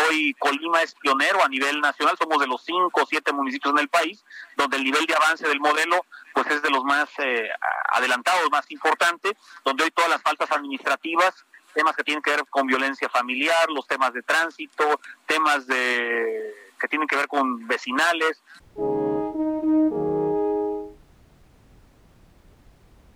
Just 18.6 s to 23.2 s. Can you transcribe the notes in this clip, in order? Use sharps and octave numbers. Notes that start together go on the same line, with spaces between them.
D#2 C#3 G#3 D#4 G#4
D#4
D#4
D#2 D#3 F#3 A#3 D#4 G#4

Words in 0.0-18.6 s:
hoy Colima es pionero a nivel nacional, somos de los cinco o siete municipios en el país, donde el nivel de avance del modelo pues es de los más eh, adelantados, más importantes, donde hoy todas las faltas administrativas temas que tienen que ver con violencia familiar, los temas de tránsito, temas de que tienen que ver con vecinales,